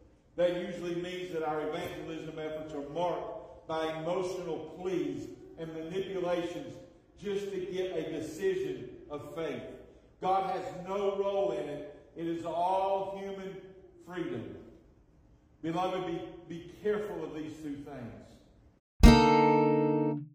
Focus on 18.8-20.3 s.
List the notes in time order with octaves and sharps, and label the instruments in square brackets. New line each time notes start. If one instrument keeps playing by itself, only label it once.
[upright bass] D3 [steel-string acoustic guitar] A#3 D#4 A4